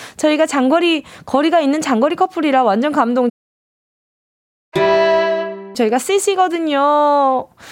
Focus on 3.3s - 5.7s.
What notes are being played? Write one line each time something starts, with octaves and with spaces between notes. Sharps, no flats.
G3 E4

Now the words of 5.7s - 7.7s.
저희가 CC거든요.